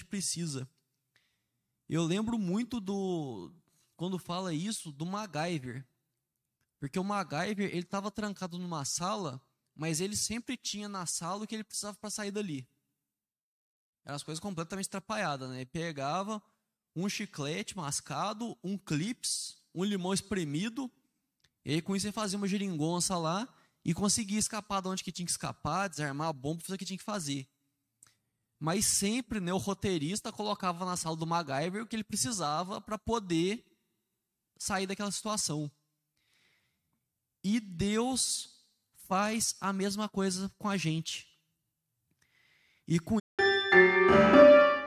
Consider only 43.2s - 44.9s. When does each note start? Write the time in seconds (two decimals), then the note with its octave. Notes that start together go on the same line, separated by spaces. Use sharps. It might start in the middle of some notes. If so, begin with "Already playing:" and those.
43.39 G4 A6
43.72 F#3 G4 A6 C7
44.08 D2 G3
44.33 C#4 D5